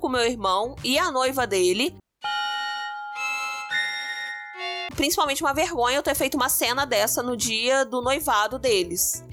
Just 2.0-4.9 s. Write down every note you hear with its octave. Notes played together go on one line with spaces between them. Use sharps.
G#5 F6 F#6 A#6 G7
C6 E6
F#6 A6 A#6 C7
F#4 F5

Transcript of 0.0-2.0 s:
com meu irmão e a noiva dele.